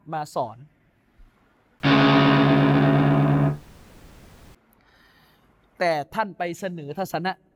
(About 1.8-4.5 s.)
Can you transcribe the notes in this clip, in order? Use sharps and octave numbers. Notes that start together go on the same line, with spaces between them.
D2 C#3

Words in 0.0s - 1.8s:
มาสอน